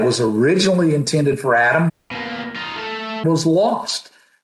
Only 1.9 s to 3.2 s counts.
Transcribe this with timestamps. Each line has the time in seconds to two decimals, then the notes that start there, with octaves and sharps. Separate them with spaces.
2.12 B2 A#3
2.56 D#4 F4
2.76 A3 A4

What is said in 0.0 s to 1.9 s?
was originally intended for Adam